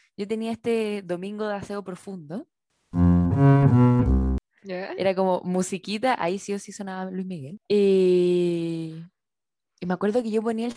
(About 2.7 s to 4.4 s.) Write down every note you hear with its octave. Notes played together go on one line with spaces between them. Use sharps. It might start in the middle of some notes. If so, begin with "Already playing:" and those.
F2
C#3
B2
C2